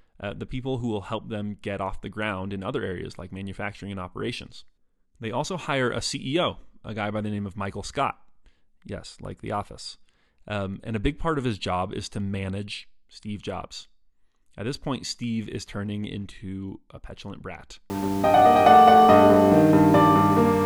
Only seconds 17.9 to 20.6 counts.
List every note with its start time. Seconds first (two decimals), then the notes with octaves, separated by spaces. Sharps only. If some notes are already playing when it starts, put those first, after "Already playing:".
Already playing: G2
18.02 G2
18.24 G2 D#5 G5
18.34 D5 F#5
18.45 A#3 D#5
18.55 D#5 G5
18.66 A3 D5 F#5
18.87 A3 D5 F#5
19.08 G2 D#5
19.30 G2
19.51 D#3
19.73 G2
19.94 G2 D5
20.15 G2
20.37 A#3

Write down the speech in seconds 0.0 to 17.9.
uh, the people who will help them get off the ground in other areas like manufacturing and operations. They also hire a CEO, a guy by the name of Michael Scott. Yes, like The Office. Um, and a big part of his job is to manage Steve Jobs. At this point, Steve is turning into a petulant brat.